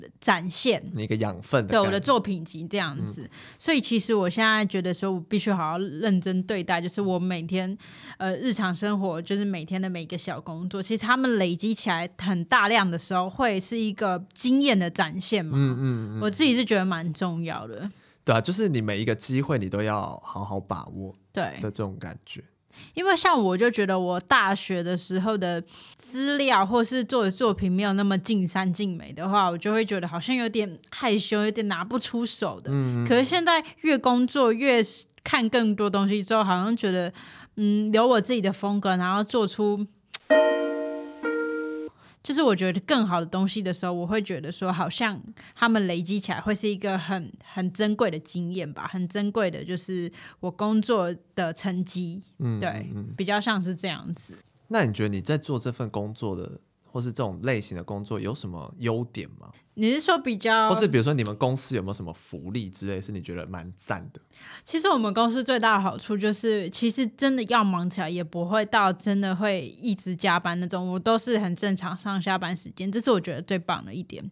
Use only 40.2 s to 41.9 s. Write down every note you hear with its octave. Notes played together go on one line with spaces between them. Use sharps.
D4 F4 A#4 D#5
D#4 A#4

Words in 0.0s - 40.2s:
展现，一个养分，对我的作品集这样子。嗯、所以其实我现在觉得说，我必须好好认真对待，就是我每天呃日常生活，就是每天的每一个小工作，其实他们累积起来很大量的时候，会是一个经验的展现嘛。嗯嗯，嗯我自己是觉得蛮重要的。对啊，就是你每一个机会，你都要好好把握，对的这种感觉。因为像我就觉得我大学的时候的资料或是做的作品没有那么尽善尽美的话，我就会觉得好像有点害羞，有点拿不出手的。嗯，可是现在越工作越看更多东西之后，好像觉得嗯，有我自己的风格，然后做出。